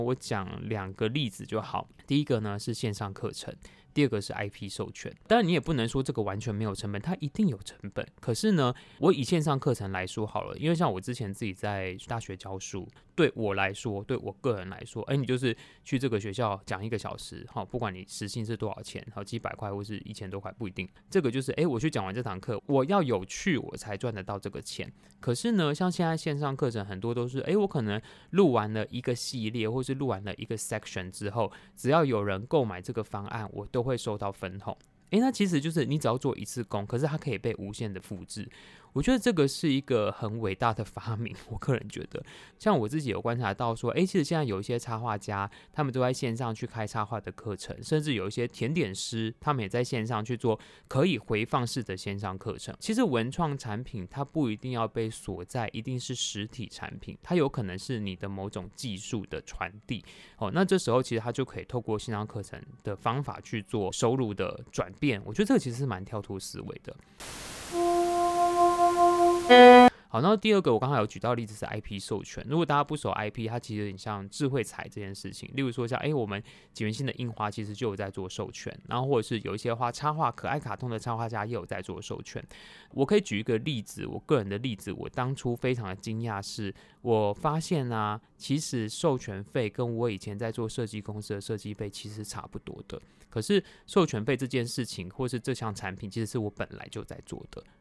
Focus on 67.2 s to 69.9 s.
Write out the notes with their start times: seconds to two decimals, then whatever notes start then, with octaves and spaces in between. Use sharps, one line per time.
67.74 F4
69.50 B3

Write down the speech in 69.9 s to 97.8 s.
好，那第二个我刚才有举到例子是 IP 授权。如果大家不熟 IP，它其实有点像智慧财这件事情。例如说像，哎，我们锦源兴的印花其实就有在做授权，然后或者是有一些画插画可爱卡通的插画家也有在做授权。我可以举一个例子，我个人的例子，我当初非常的惊讶是，我发现啊，其实授权费跟我以前在做设计公司的设计费其实差不多的。可是授权费这件事情，或是这项产品，其实是我本来就在做的。